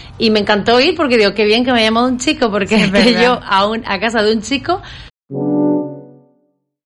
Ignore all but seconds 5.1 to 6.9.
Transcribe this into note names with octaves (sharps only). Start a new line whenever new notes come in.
C#3 F#3 B3 D4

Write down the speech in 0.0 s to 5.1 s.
y me encantó ir porque digo, qué bien que me llamó un chico, porque verdad. yo a, un, a casa de un chico